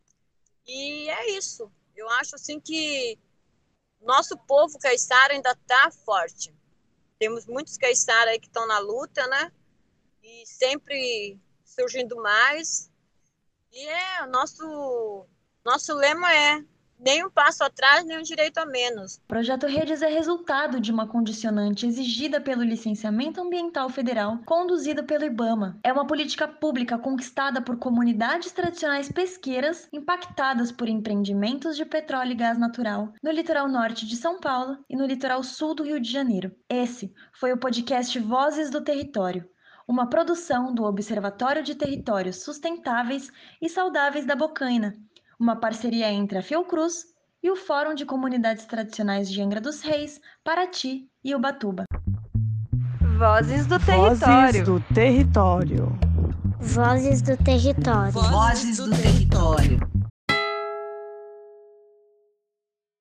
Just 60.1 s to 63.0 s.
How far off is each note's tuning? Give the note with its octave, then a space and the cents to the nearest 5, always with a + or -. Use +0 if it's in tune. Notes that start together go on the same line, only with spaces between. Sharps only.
G#4 +0 E5 +20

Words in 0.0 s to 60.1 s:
E é isso. Eu acho assim que nosso povo caiçara ainda está forte. Temos muitos caiçara aí que estão na luta, né? E sempre surgindo mais. E é, o nosso, nosso lema é nem um passo atrás, nem um direito a menos. O projeto Redes é resultado de uma condicionante exigida pelo Licenciamento Ambiental Federal, conduzido pelo IBAMA. É uma política pública conquistada por comunidades tradicionais pesqueiras impactadas por empreendimentos de petróleo e gás natural no litoral norte de São Paulo e no litoral sul do Rio de Janeiro. Esse foi o podcast Vozes do Território uma produção do Observatório de Territórios Sustentáveis e Saudáveis da Bocaina, uma parceria entre a Fiocruz e o Fórum de Comunidades Tradicionais de Angra dos Reis, Paraty e Ubatuba. Vozes do Território. Vozes do Território. Vozes do Território. Vozes do Território.